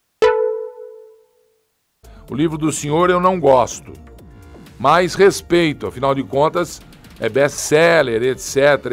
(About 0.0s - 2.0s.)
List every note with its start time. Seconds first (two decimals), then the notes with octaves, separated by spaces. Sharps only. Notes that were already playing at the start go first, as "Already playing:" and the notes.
0.22 A4 B4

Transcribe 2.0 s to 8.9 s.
O livro do senhor eu não gosto. Mas respeito, afinal de contas, é best-seller, etc,